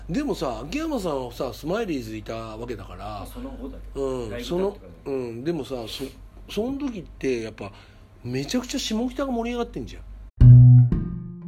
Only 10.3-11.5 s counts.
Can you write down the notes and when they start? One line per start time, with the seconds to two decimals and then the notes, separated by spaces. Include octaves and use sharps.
10.41 B2
10.92 F3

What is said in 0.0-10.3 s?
でもさ秋山さんはさスマイリーズいたわけだから。まあその後だけど、うん、そのうん、でもさそその時ってやっぱめちゃくちゃ下北が盛り上がってんじゃん